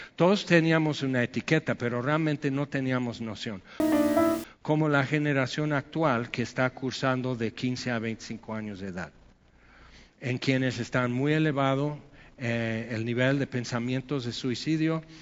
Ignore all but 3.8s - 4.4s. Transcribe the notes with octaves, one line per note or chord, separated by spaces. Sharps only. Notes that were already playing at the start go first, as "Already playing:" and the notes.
Already playing: D#4 E4
D4
E4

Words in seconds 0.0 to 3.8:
Todos teníamos una etiqueta, pero realmente no teníamos noción,